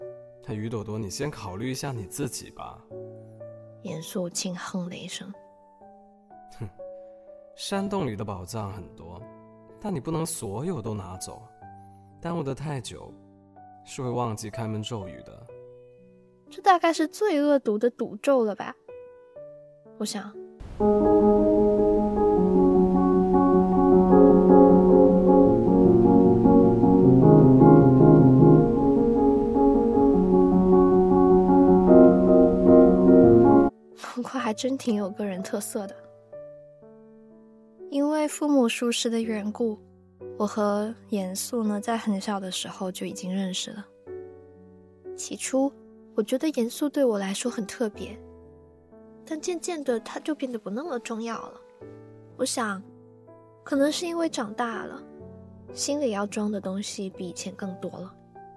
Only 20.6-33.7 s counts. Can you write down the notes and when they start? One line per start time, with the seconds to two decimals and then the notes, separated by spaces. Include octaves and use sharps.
20.80 G#3
21.00 D#4 G#4
21.20 G#3
21.38 D#4 G#4
21.57 G#3
21.78 D#4 G#4
21.97 G#3
22.16 D#4 G#4
22.36 F#3
22.54 C#4 F#4
22.75 F#3
22.94 C#4 F#4
23.13 F#3
23.33 C#4 F#4
23.52 F#3
23.72 C#4 F#4
23.92 F#3
24.10 C#4 G#4 C5
24.29 F#3
24.49 C#4 G#4 C5
24.69 F#3
24.89 C#4 G#4 C5
25.08 F#3
25.26 C#4 G#4 C5
25.46 A#2
25.65 F#3 A#3 C#4
25.85 A#2
26.04 F#3 A#3 C#4
26.25 A#2
26.43 F#3 A#3 C#4
26.63 A#2
26.82 F#3 A#3 C#4
27.03 C3
27.22 D#3 G#3 C#4 F4
27.40 C3
27.60 D#3 G#3 C#4 F4
27.80 C3
27.99 D#3 G#3 C#4 F4
28.19 C3
28.38 D#3 G#3 C#4 F4
28.58 A#3
28.76 C#4 G#4
28.96 A#3
29.15 C#4 G#4
29.36 A#3
29.55 C#4 G#4
29.74 A#3
29.93 C#4 G#4
30.13 F#3
30.32 C#4 F#4
30.51 F#3
30.72 C#4 F#4
30.91 F#3
31.10 C#4 F#4
31.30 F#3
31.48 C#4 F#4
31.68 F#3
31.87 C4 F4 A#4 D#5
32.07 F#3
32.26 C4 F4 A#4 D#5
32.45 F#3
32.66 C4 F4 A#4 D#5
32.85 F#3
33.05 C4 F4 A#4 D#5
33.23 A#2
33.44 G#3 C#4 F4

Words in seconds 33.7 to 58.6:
不过还真挺有个人特色的。因为父母疏失的缘故，我和严肃呢在很小的时候就已经认识了。起初，我觉得严肃对我来说很特别，但渐渐的他就变得不那么重要了。我想，可能是因为长大了，心里要装的东西比以前更多了。